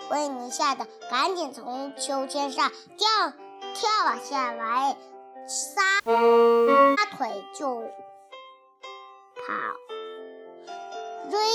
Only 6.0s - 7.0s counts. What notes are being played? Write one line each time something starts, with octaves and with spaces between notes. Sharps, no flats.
A#3
C#4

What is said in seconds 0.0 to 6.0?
维尼吓得赶紧从秋千上跳跳了下来，撒